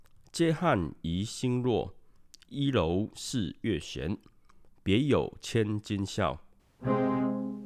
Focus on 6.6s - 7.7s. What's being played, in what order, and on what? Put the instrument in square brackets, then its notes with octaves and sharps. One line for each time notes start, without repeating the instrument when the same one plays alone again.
[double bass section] C3 G#3 C4